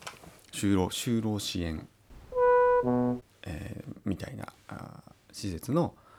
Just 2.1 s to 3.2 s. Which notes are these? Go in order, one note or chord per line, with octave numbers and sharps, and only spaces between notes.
B4
B2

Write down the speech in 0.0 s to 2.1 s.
就労就労支援、